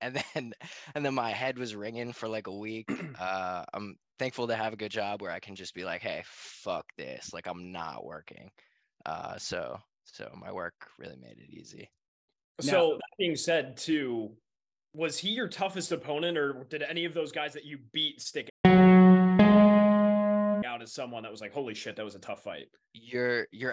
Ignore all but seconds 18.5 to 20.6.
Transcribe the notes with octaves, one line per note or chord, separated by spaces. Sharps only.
F#3
G#3